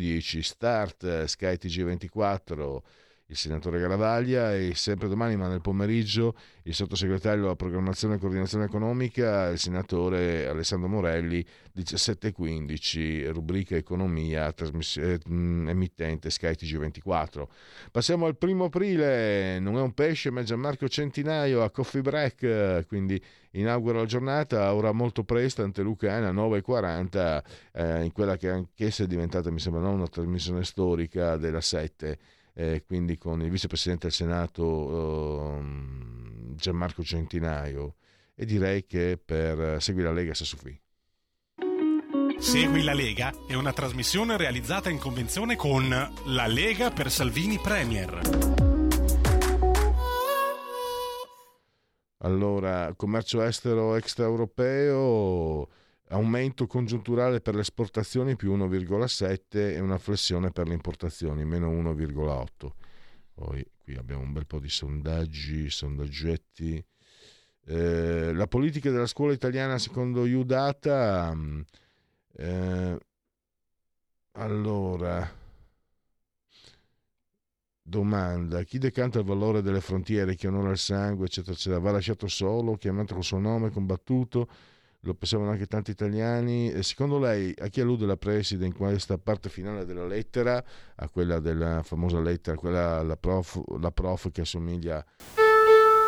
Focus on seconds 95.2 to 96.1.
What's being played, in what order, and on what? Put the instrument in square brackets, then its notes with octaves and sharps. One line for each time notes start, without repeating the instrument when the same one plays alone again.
[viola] A4
A4